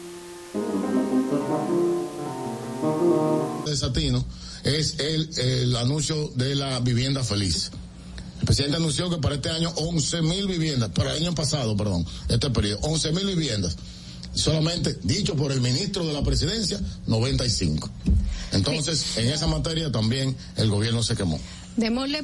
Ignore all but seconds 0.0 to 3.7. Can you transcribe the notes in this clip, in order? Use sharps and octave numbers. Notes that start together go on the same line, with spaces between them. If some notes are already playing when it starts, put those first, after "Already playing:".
Already playing: F3
G#2 G#3
A#3
G2 G#3
C4
C3
D#4
C3 C4
D3 G#3
C3
D3 D#3
D3 F3
D3
C3
A#2
C3
A#2 D#3
C3 F3
A#2 D#3
C3
D3